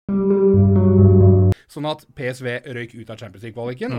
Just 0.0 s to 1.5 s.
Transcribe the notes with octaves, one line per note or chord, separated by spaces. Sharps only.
G3
G3
G2
F#3
G2
G2